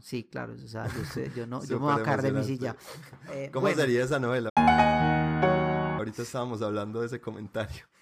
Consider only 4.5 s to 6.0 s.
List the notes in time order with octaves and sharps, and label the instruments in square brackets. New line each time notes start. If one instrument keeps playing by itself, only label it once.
[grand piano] D#2 [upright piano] G#5
[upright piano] F#5
D#5 G#5
[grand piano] D#3
[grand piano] F#3 [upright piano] C#5 F#5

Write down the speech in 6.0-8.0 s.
Ahorita estábamos hablando de ese comentario.